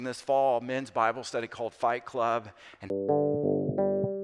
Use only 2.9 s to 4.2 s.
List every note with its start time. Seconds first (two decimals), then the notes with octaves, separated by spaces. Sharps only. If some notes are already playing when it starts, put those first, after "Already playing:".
Already playing: G2
3.09 D3
3.44 G1
3.78 G3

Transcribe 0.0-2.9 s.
this fall a men's Bible study called Fight Club and